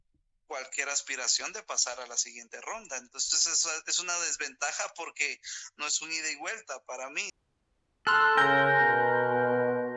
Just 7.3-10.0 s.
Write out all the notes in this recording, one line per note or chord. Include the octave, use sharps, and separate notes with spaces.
A4 C6 F6 F#6
C#3 A#4 G#5 A#5 G6
B2